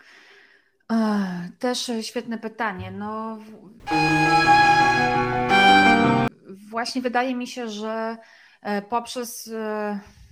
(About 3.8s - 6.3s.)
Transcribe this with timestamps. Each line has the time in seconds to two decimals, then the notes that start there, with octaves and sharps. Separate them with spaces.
3.90 D#3 G#5
4.08 D#3
4.26 E4
4.44 B2
4.61 B2
4.80 B2
4.97 B3
5.15 B2
5.32 B3
5.50 G3 G5
5.68 G2
5.86 A#3
6.04 C3